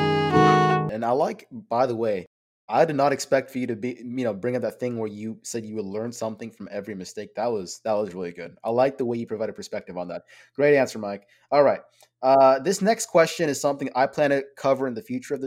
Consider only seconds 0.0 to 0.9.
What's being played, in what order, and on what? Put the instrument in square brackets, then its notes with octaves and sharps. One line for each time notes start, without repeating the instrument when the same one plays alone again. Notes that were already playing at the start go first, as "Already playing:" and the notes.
Already playing: [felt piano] F#2 D#3 G#3 [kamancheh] G#4
[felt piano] D#3 G#3 D#4 A4 [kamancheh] F#4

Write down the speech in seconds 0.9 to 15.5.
And I like, by the way, I did not expect for you to be, you know, bring up that thing where you said you would learn something from every mistake. That was that was really good. I like the way you provided perspective on that. Great answer, Mike. All right. Uh, this next question is something I plan to cover in the future of the